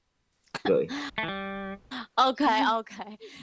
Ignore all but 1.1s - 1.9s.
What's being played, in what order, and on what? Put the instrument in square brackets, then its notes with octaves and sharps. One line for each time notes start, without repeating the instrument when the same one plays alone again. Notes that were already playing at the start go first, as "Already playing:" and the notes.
[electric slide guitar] A3
E3
G3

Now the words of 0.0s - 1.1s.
对